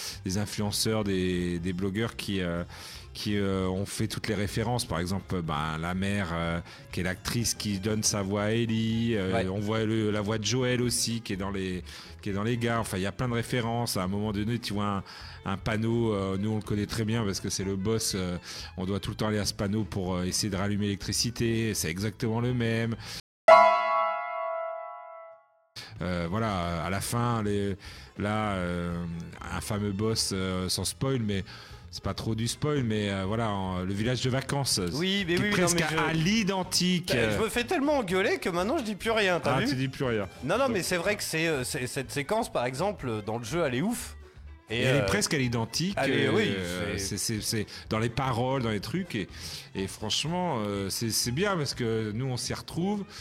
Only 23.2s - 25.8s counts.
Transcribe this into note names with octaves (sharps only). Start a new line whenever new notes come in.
E5 F5 G#5 B5 C#6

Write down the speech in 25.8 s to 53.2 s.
Euh, voilà, à la fin, les, là, euh, un fameux boss, euh, sans spoil, mais c'est pas trop du spoil, mais euh, voilà, en- le village de vacances. Oui, mais qui oui, presque non, mais je- à l'identique. Putain, Je me fais tellement engueuler que maintenant je dis plus rien, t'as Ah, vu tu dis plus rien. Non, non, mais c'est vrai que c'est euh, c'est- cette séquence, par exemple, dans le jeu, elle est ouf. Et elle euh, est presque à l'identique. est- oui, euh, c'est- dans les paroles, dans les trucs. Et, et franchement, euh, c'est c'est bien parce que nous, on s'y retrouve.